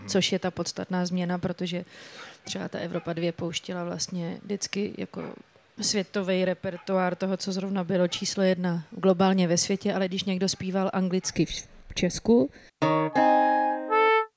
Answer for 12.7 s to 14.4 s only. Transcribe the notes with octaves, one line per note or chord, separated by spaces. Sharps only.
D#3 C#5
C4 D#4 G#5
A4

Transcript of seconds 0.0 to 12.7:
mm-hmm. což je ta podstatná změna, protože třeba ta Evropa 2 pouštěla vlastně vždycky jako světový repertoár toho, co zrovna bylo číslo jedna globálně ve světě, ale když někdo zpíval anglicky v Česku,